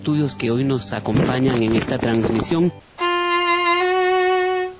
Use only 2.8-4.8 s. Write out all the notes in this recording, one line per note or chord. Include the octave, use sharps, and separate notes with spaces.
F4
F#4